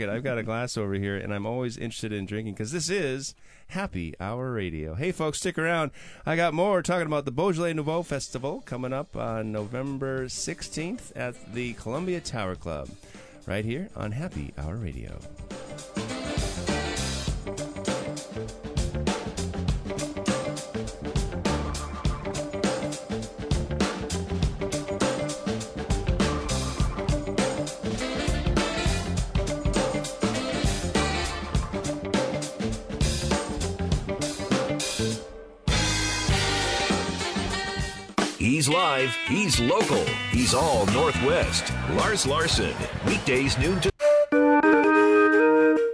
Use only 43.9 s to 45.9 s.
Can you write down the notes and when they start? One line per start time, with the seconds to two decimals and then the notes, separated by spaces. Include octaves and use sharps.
44.01 D5
44.32 D4 B4
44.63 D#4 G#4
44.72 D4 A#4
44.82 D#4 G#4
44.94 G#4
45.32 G#4
45.39 A#4
45.76 A#4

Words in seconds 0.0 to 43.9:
it. I've got a glass over here, and I'm always interested in drinking because this is is Happy Hour Radio. Hey, folks, stick around. I got more talking about the Beaujolais Nouveau Festival coming up on November 16th at the Columbia Tower Club, right here on Happy Hour Radio. He's live, he's local, he's all Northwest. Lars Larson, weekdays noon to